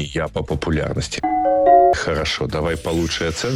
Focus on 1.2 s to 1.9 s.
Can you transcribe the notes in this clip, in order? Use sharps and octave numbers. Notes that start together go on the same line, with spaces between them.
D#4 F#5
C#5
F#4 F5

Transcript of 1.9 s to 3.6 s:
Хорошо, давай по лучшей оценке.